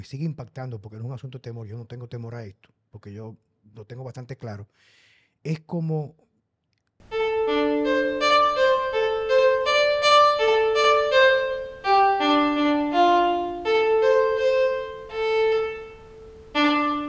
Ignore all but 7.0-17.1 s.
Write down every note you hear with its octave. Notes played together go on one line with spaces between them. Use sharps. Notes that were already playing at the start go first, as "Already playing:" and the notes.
A4
D4
C5
D5
C5
A4
C5
D5
D5
A4
D5
C5
G4
D4
D4
F4
A4
C5
C5
A4
D4